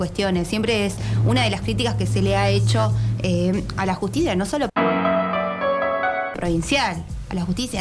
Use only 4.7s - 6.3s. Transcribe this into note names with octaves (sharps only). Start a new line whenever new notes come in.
F#2 E3 A#3 E5
E5
D5
C#5
E5
F#5